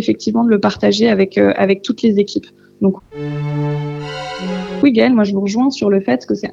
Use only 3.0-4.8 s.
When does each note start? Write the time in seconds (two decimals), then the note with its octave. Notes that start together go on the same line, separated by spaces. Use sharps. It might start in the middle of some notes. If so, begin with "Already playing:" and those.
3.10 D3 A4
3.97 C5 F#5 B5 F6
4.37 F#3 G#4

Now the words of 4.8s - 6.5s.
oui, Gaël, moi je vous rejoins sur le fait que c'est